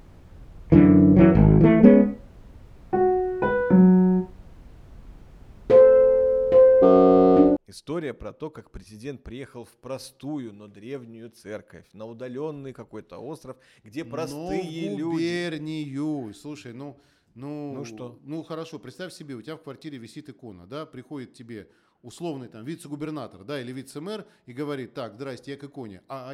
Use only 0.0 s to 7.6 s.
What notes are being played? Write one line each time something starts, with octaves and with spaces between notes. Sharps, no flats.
F#2 D3 E3
F#2 E3 F#3
G#1
E3 A3
G#3 B3 C#4
F#4
B4
F#3
A4 C5
C5
F#2
D4